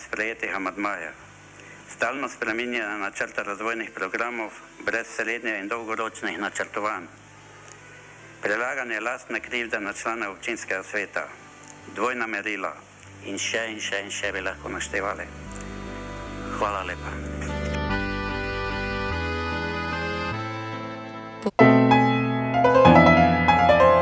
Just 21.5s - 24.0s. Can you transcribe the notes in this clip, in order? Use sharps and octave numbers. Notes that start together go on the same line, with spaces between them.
B2 A3 C4 E5
G#5
F5
B4
C5
F2 E3 B3 D4 G#5
E5
E5
F5
G#5
F5
D5
C5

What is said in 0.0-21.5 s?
sprejetih amadmajev, stalno spreminjanje načrta razvojnih programov brez srednje in dolgoročnih načrtovanj, prelaganje lastne krivde na člane občinskega sveta, dvojna merila. In še in še in še bi lahko naštevali. Hvala lepa. Po